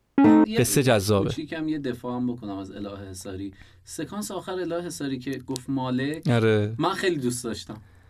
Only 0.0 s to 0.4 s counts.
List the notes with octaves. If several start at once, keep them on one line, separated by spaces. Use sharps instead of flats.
C#4
A3 C4 D#4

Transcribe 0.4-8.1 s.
یه قصه جذابه. کوچیکم یه دفاع هم بکنم از اله حساری سکانس آخر اله حساری که گفت مالک آره من خیلی دوست داشتم